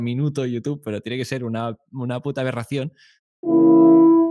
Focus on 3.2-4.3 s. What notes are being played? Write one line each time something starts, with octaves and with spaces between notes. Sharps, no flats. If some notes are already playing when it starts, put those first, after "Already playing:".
C#3 E3 A#3 E4